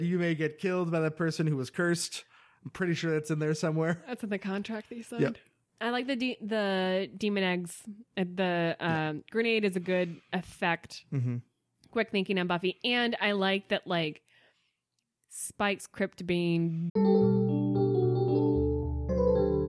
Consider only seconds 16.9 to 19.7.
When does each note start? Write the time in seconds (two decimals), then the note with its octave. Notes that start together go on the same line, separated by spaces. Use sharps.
16.95 G3 A4
17.05 G4
17.15 A4
17.21 B2
17.49 D4
17.75 B2 G4
17.94 F#4
18.02 B2
18.15 G4
18.28 D4 G4
18.35 A4
18.54 D2
18.82 D2
19.09 F#3 C5
19.18 B4
19.27 A4
19.35 D3 G4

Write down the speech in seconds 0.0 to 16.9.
you may get killed by that person who was cursed. I'm pretty sure that's in there somewhere. That's in the contract they signed. Yep. I like the de- the demon eggs. Uh, The um, grenade is a good effect. Mm-hmm. Quick thinking on Buffy, and I like that like Spike's crypt being